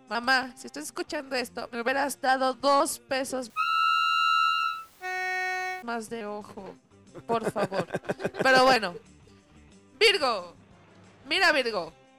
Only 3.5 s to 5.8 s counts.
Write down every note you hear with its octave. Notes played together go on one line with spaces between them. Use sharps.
E6 F6
F#4